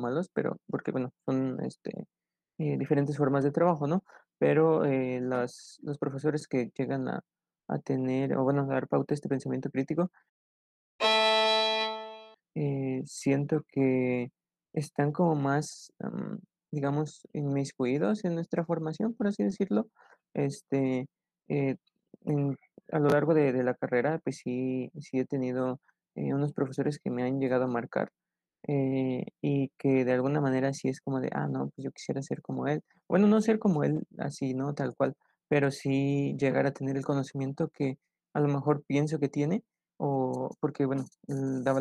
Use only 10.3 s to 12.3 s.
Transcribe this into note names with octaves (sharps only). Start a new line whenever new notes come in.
A3 E5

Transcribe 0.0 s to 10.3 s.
malos, pero porque, bueno, son este, eh, diferentes formas de trabajo, ¿no? Pero eh, los profesores que llegan a, tener, o bueno, a dar pauta a este pensamiento crítico,